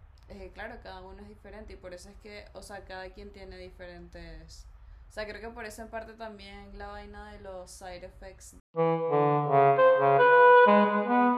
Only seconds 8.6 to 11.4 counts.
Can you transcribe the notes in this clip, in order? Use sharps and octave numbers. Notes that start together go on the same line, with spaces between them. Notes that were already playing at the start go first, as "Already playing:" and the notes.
E3
D3
C#3
C5
C#3
B4
G#3
G#3
B3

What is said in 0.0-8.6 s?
Que claro, cada uno es diferente y por eso es que, o sea, cada quien tiene diferentes... O sea, creo que por eso en parte también la vaina de los side effects